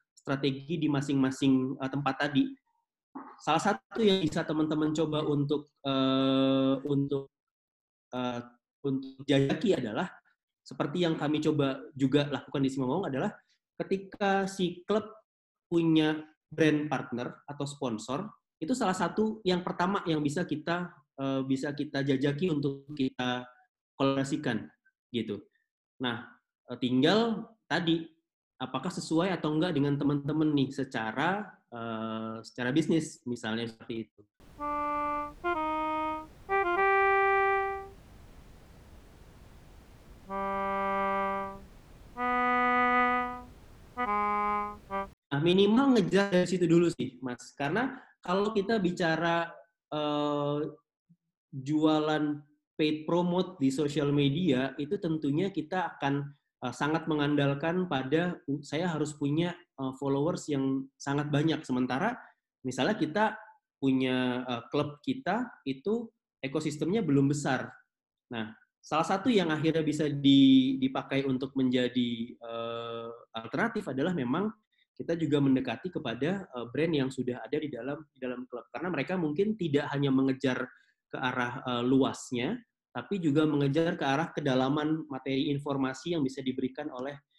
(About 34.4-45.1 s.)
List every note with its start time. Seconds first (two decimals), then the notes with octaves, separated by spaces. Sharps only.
34.60 D4
35.45 F4
35.55 D#4
36.50 G4
36.64 F4
36.77 G4
40.29 G3
42.18 B3
43.98 B3
44.07 G#3
44.91 G3